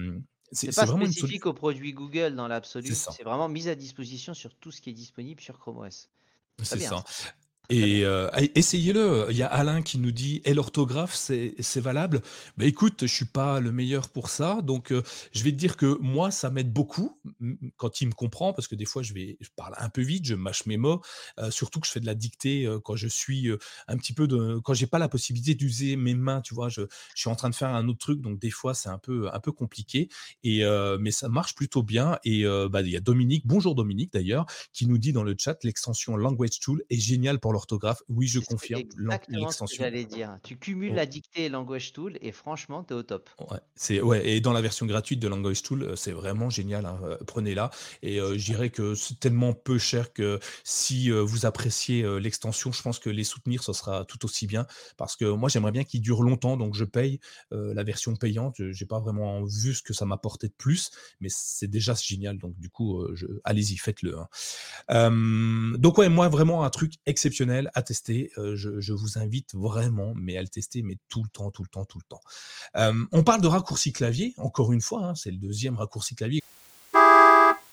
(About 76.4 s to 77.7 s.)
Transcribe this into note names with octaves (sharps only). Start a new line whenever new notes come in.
E4 G4 G#4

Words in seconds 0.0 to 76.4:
c'est pas vraiment spécifique aux produits Google dans l'absolu. C'est vraiment mis à disposition sur tout ce qui est disponible sur Chrome OS. C'est ça. Et euh, essayez-le. Il y a Alain qui nous dit et l'orthographe c'est valable. Bah écoute, je suis pas le meilleur pour ça, donc euh, je vais te dire que moi ça m'aide beaucoup quand il me comprend parce que des fois je vais je parle un peu vite, je mâche mes mots, euh, surtout que je fais de la dictée euh, quand je suis un petit peu de quand j'ai pas la possibilité d'user mes mains, tu vois, je, je suis en train de faire un autre truc, donc des fois c'est un peu un peu compliqué et mais ça marche plutôt bien et bah il y a Dominique, bonjour Dominique d'ailleurs, qui nous dit dans le chat l'extension Language Tool est géniale pour l'orthographe. Oui, je confirme. J'allais dire. Tu cumules la dictée et Language Tool et franchement, tu es au top. Ouais, c'est, ouais, et dans la version gratuite de Language Tool, euh, c'est vraiment génial. Hein, euh, prenez-la. Et euh, je dirais que c'est tellement peu cher que si vous appréciez l'extension, je pense que les soutenir, ce sera tout aussi bien. Parce que moi, j'aimerais bien qu'il dure longtemps, donc je paye la version payante. J'ai pas vraiment vu ce que ça m'apportait de plus, mais c'est déjà génial. Donc du coup, allez-y, faites-le. Hein. donc ouais, moi vraiment un truc exceptionnel à tester. Euh, je, vous invite vraiment, mais à le tester, mais tout le temps, tout le temps, tout le temps. Euh, on parle de raccourci clavier, encore une fois, hein, c'est le deuxième raccourci clavier